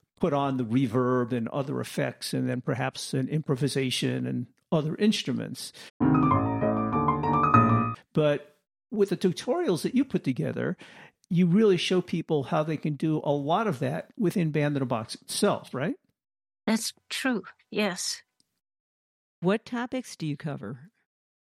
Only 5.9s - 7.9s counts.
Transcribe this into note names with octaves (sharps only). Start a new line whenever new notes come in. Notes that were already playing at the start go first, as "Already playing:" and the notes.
D2 C3 D#3
D#6
D6
A1 A2 C6
A#5
A1 A2 D#5
D6
D#2 D3 D6
C6
D#2 D3 A#5
D6
D#6
A#1 A2 D#6
D6